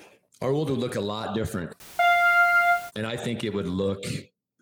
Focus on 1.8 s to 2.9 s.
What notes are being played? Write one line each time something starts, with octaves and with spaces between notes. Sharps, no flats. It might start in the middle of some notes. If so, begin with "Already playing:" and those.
F5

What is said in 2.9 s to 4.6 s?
And I think it would look